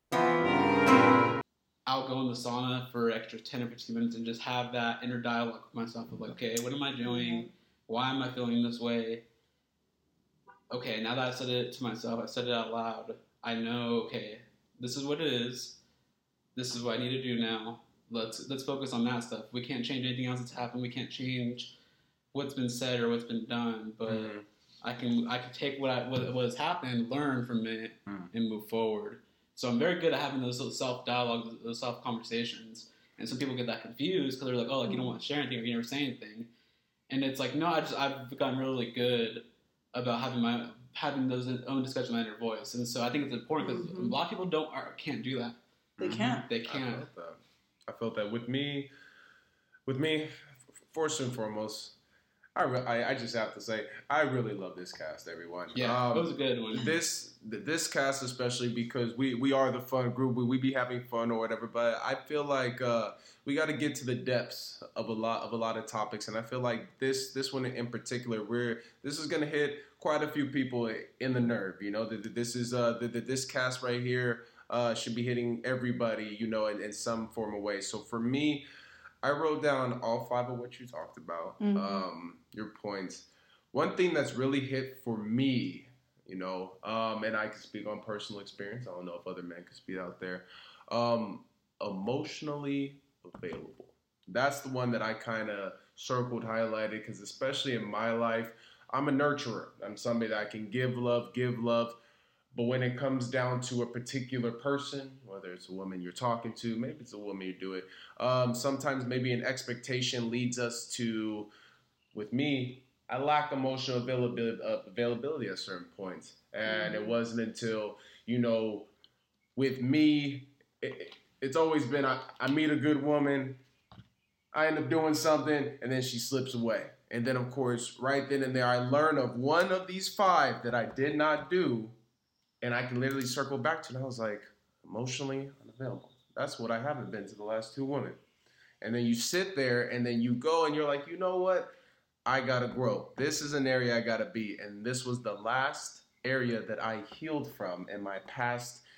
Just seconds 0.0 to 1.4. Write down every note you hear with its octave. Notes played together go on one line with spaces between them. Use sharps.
E3 F3 B3
G2 C#3 A#4
A#2 C4 B4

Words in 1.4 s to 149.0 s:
I'll go in the sauna for extra 10 or 15 minutes and just have that inner dialogue with myself of like, okay, what am I doing? Why am I feeling this way? okay, now that I said it to myself, I said it out loud. I know, okay, this is what it is. This is what I need to do now. Let's let's focus on that stuff. We can't change anything else that's happened. We can't change what's been said or what's been done. But Mhm. I can I can take what I what, what has happened, learn from it, Mm. and move forward. So I'm very good at having those self dialogue, those self conversations. And some people get that confused because they're like, oh, like you don't want to share anything or you never say anything. And it's like, no, I just I've gotten really good about having my having those own discussion in my inner voice. And so I think it's important because Mhm. a lot of people don't are, can't do that. They can't. They can't. I felt that. I felt that with me. With me, first and foremost, I, re- I I just have to say I really love this cast, everyone. Yeah, Um, it was a good one. this this cast especially because we we are the fun group we, we be having fun or whatever but i feel like uh, we got to get to the depths of a lot of a lot of topics and i feel like this this one in particular we're this is going to hit quite a few people in the nerve you know this is uh that this cast right here uh, should be hitting everybody you know in, in some form of way so for me i wrote down all five of what you talked about Mhm. um, your points. One thing that's really hit for me you know um, and i can speak on personal experience. I don't know if other men can speak out there. Um, emotionally available. That's the one that i kind of circled highlighted because especially in my life i'm a nurturer. I'm somebody that i can give love give love but when it comes down to a particular person whether it's a woman you're talking to maybe it's a woman you do it um, sometimes maybe an expectation leads us to with me I lack emotional availability, uh, availability at certain points, and it wasn't until you know, with me, it, it's always been I, I meet a good woman, I end up doing something, and then she slips away, and then of course, right then and there, I learn of one of these five that I did not do, and I can literally circle back to, and I was like, emotionally unavailable. That's what I haven't been to the last two women, and then you sit there, and then you go, and you're like, you know what? I gotta grow. This is an area I gotta be. And this was the last area that I healed from in my past